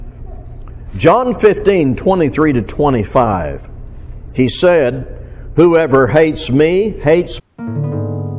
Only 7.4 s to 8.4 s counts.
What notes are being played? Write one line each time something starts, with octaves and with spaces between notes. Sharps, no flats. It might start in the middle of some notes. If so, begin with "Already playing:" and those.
A#3
A2
D3
B3
G#2